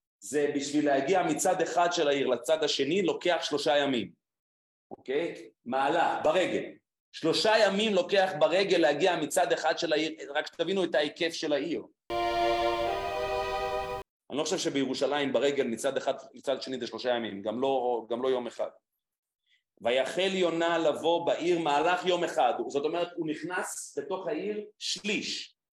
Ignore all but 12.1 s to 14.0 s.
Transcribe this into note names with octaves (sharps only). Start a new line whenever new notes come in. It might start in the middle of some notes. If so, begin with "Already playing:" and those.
Already playing: F4 A#4 D5 F5
G4 B4 D#5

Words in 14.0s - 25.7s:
אני לא חושב שבירושלים ברגל מצד אחד מצד שני זה שלושה ימים, גם לא, גם לא יום אחד. ויחל יונה לבוא בעיר מהלך יום אחד, זאת אומרת הוא נכנס לתוך העיר שליש,